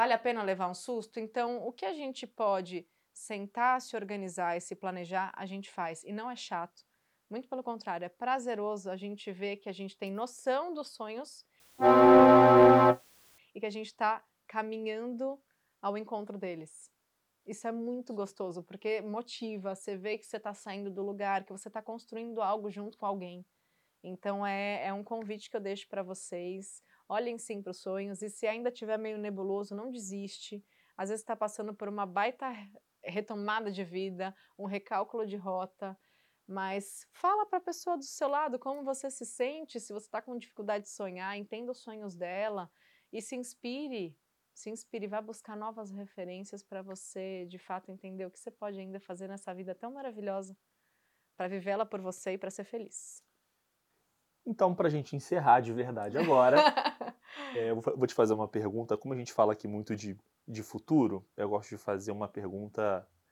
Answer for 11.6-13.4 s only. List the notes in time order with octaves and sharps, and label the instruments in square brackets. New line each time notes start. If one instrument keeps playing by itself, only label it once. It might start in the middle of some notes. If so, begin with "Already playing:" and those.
[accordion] B2 C4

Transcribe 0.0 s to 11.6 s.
Vale a pena levar um susto? Então, o que a gente pode sentar, se organizar e se planejar, a gente faz. E não é chato. Muito pelo contrário, é prazeroso a gente ver que a gente tem noção dos sonhos